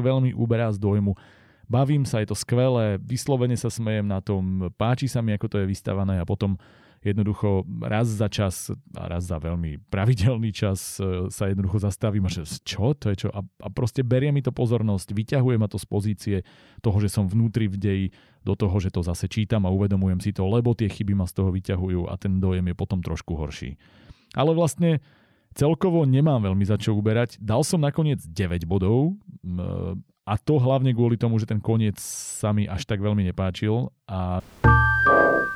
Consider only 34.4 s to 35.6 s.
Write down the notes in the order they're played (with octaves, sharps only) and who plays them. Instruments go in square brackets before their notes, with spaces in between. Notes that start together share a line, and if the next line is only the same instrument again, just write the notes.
[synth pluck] D2 A#2 [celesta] A5 D6 [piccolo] G6
[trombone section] C2 C#3 E3 [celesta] D6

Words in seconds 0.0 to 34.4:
veľmi uberá z dojmu, bavím sa, je to skvelé, vyslovene sa smejem na tom, páči sa mi, ako to je vystavané a potom jednoducho raz za čas a raz za veľmi pravidelný čas e, sa jednoducho zastavím a že čo to je čo a, a proste berie mi to pozornosť, vyťahuje ma to z pozície toho, že som vnútri v deji do toho, že to zase čítam a uvedomujem si to, lebo tie chyby ma z toho vyťahujú a ten dojem je potom trošku horší. Ale vlastne celkovo nemám veľmi za čo uberať. Dal som nakoniec 9 bodov a to hlavne kvôli tomu, že ten koniec sa mi až tak veľmi nepáčil a